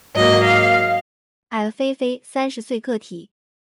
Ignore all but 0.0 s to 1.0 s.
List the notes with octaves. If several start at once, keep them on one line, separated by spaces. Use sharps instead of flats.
G#2 F#3 A#3 D#5
F5